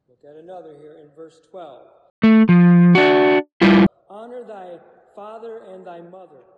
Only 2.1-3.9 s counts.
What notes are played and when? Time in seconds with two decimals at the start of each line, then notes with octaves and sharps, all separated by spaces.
2.23 A3
2.49 F3
2.95 D4 F#4
3.62 G3 E4 F4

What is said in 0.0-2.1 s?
Look at another here in verse 12.